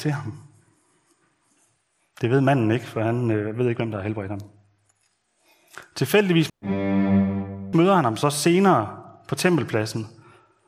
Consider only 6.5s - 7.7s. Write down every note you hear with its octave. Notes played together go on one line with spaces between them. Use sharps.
G2 G3